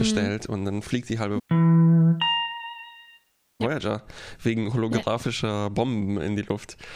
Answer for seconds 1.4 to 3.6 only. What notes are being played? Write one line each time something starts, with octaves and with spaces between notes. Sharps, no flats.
E3
A#5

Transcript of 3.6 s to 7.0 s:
Voyager wegen holographischer ja. Bomben in die Luft.